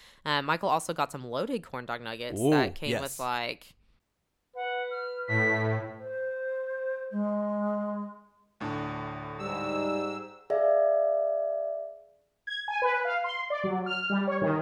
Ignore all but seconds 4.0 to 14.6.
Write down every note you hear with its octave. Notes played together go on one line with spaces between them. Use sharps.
B4 F#5
F6
A2 B6
C5
G#3
D2 A2 D4
G#2 G3 E6
G#4 D5 E5 F5
G#6
G#5
B4
F5
C6
D5
F#3
F6
G3
C#5
D#3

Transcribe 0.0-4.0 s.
Um, Michael also got some loaded corn dog nuggets Ooh, that came yes. with like